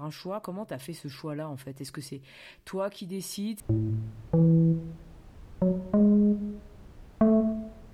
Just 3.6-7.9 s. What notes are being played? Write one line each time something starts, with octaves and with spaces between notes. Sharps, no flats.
A2
E3
F#3
G#3
A3